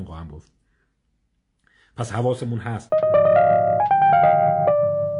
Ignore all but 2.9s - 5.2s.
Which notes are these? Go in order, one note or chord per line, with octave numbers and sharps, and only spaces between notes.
D#5
D#5
D5
D#5
F5
G#5
G5
G5
F5
D#5
D5